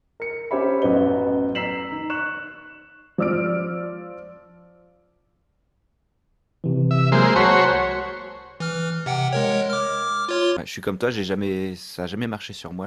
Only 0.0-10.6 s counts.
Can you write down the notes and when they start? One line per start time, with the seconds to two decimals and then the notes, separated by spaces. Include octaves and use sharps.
0.20 A#4 C#7
0.51 C#4 G4 C5 C#5 E5 B5
0.82 A1 F#2 B3 D#5 G7
1.55 A#5 E6 B6 C7 E7 F#7
1.92 D#3
2.10 C#6 F#6 E7
3.18 F3 D5 E6 F6 D7
6.64 C3 E3
6.91 E5
7.12 F#3 G#3 A#3 C5 G6
7.36 C2 F#4 C5 C#5 A5 B6
8.60 E3 F6
9.06 C3 F#5 G5
9.33 G#3 A#4 C#5
9.70 D6 F6
10.29 F4 C#5 C6